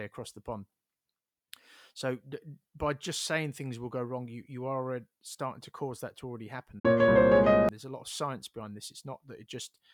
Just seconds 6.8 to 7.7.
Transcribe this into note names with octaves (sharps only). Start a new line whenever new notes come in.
A#2 C#5
C#5
C2
C5
G#3 C#5
D#5